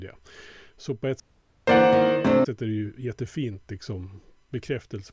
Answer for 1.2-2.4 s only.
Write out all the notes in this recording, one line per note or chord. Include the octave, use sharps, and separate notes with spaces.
D3 E3 A#3 C5 D5 F#5
D#3
C3 A3 C4 D4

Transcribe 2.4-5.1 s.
sätt är det ju jättefint liksom, bekräftelse